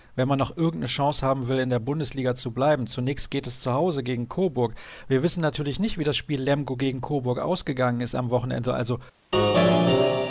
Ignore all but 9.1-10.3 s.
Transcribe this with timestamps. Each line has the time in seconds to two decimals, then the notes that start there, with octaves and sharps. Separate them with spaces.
9.33 G#2 F#4 A#5
9.55 A#1 C#5 D5 E5 G#5 C6
9.87 C3 A#5